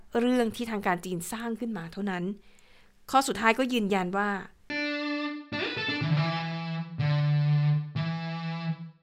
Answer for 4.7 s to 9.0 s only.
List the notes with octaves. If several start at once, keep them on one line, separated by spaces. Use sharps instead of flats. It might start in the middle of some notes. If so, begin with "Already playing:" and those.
Already playing: D4
D4
B4
A4
D4
E3
D3
E3
D3
E3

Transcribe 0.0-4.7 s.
เรื่องที่ทางการจีนสร้างขึ้นมาเท่านั้นข้อสุดท้ายก็ยืนยันว่า